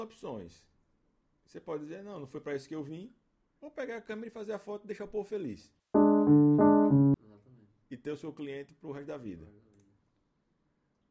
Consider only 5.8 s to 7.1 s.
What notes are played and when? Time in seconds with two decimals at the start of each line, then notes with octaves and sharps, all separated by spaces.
5.94 G#3 D4
6.27 D3
6.58 G#3 D4
6.90 C#3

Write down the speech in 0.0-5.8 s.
opções. Você pode dizer, não, não foi para isso que eu vim. Ou pegar a câmera e fazer a foto e deixar o povo feliz.